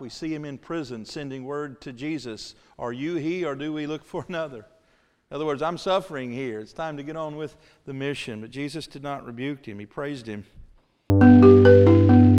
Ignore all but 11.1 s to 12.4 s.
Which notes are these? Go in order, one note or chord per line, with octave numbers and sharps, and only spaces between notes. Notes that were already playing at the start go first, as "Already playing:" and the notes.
Already playing: G2
B3
G4
B4
E4
B3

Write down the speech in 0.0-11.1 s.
We see him in prison sending word to Jesus Are you he, or do we look for another? In other words, I'm suffering here. It's time to get on with the mission. But Jesus did not rebuke him, he praised him.